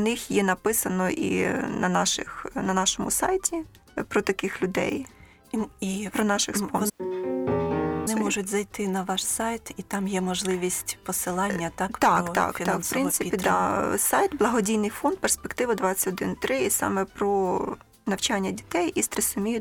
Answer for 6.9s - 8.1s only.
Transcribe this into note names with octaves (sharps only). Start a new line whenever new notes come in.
F#3
C4
E2
D#3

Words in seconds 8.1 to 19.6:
вони можуть зайти на ваш сайт, і там є можливість посилання, так? Так, про так, так. В принципі, підтримку. да. сайт благодійний фонд Перспектива 21.3 і саме про навчання дітей із трисомією